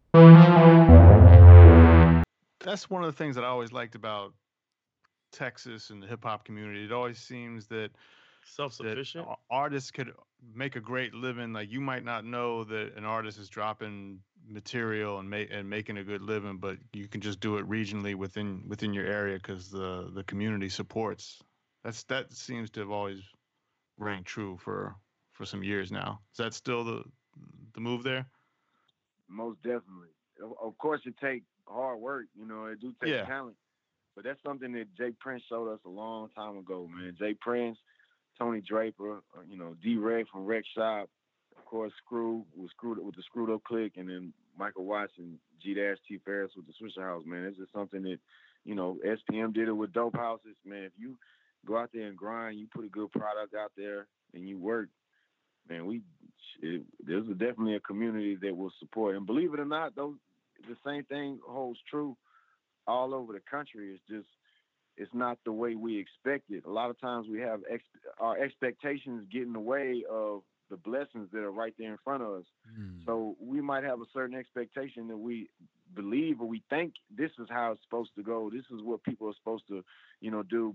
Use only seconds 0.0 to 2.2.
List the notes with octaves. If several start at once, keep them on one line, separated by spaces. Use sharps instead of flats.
E3
F3
E3
E2
F2
G#2
F2
F2
E2